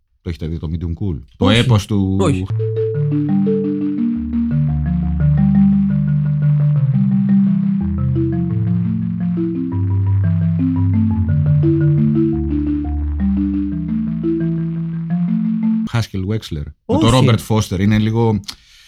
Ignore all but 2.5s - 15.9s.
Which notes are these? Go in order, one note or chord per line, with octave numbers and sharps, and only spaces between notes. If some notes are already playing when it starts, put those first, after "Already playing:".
Already playing: A2
A4
A4
D3
D4
G3
A4
D4
D4
A#3
D2
A#3
D3
D2
F3
D2
D3
G3
G3
G3
D3
D3
D3
D3
D3
C3
G3
G3
G3
E3
G3
E2
C3
E4
F3
A2
F3
A3
F3
F3
E4
C4
G2
G2
G2
E3
E3
C4
G2
A3
F2
D3
D3
E4
D3
A3
E4
D2
D4
D4
D2
D2
G3
D4
D4
E3
A3
E3
E4
E3
E3
E3
E3
F3
A3
A3
A3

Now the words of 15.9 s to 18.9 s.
Haskell Wexler, με Όχι. τον Robert Forster, είναι λίγο